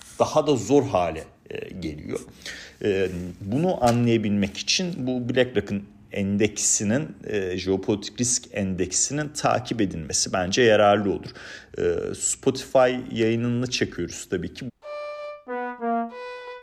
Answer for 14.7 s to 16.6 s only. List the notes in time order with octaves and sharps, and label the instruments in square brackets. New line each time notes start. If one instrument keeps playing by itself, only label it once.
[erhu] D5
[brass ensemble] B3
A#3
[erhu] B4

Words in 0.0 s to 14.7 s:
daha da zor hale geliyor. Bunu anlayabilmek için bu BlackRock'ın endeksinin e, jeopolitik risk endeksinin takip edilmesi bence yararlı olur. E, Spotify yayınını çekiyoruz tabii ki.